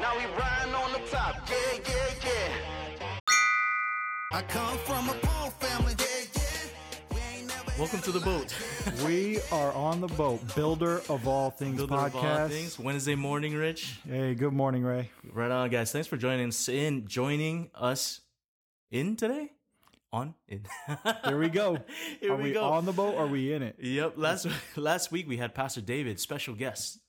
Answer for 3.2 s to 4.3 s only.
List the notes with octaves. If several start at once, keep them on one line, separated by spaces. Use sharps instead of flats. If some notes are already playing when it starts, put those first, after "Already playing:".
D#6 F#6 B6 C7 D7